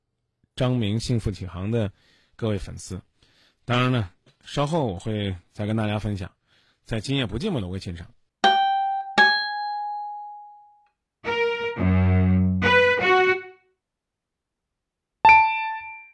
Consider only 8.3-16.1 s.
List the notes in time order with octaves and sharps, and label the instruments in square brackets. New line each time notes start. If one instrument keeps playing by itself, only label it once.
[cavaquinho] G5
G#5
[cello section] A#4
F#2
B4
F#4
[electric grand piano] A5 D7